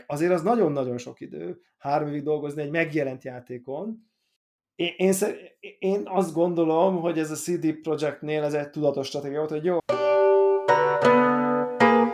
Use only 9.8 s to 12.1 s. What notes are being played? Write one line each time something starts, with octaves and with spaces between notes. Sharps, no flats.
D4 G4
D3 F#4 B4 A#5
D3 B3
A#3 G#4 B4